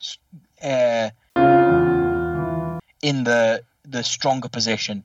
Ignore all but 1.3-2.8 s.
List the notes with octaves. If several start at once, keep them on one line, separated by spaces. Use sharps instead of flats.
C#3 F4
E2
E2
E3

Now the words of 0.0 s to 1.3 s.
uh,